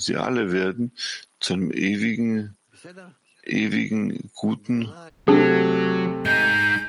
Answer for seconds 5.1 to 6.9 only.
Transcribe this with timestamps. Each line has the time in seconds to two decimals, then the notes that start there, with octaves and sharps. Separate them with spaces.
5.28 C3 F#3 A3 D4 G#4
6.26 G#3 D#4 G6